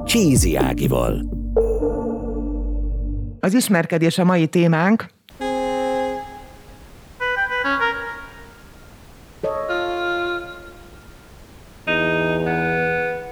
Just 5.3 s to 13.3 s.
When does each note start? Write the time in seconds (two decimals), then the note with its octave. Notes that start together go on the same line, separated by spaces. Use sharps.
5.41 C4 G#4
7.21 B4
7.37 G5
7.50 B4
7.64 C#4
7.80 A#4
9.44 A4 C#5 D#5
9.69 F4
11.88 E2 D#4
12.46 B3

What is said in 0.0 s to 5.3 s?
Csízi Ágival. Az ismerkedés a mai témánk,